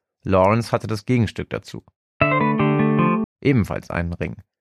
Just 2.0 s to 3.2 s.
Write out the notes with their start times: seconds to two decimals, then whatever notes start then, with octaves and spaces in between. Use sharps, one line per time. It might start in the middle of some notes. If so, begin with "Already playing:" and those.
2.21 D3 E5
2.31 C5
2.40 A3 B4
2.59 D3 G4
2.79 A3
2.99 F3